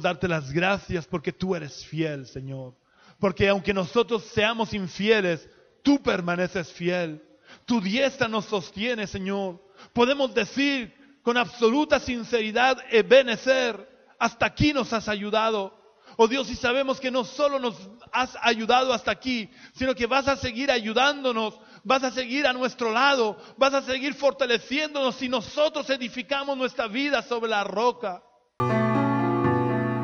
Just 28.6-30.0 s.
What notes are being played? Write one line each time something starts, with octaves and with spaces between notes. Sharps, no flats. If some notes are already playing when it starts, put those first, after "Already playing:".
Already playing: B2 D6
A3
C#4
F4
B2
A3